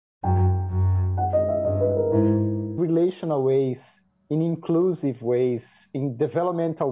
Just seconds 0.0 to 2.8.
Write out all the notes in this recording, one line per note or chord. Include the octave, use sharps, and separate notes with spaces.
F#2 G5
F#2
F#5
D#5
E5
G2 D#5
B4
A#4
G#2 E4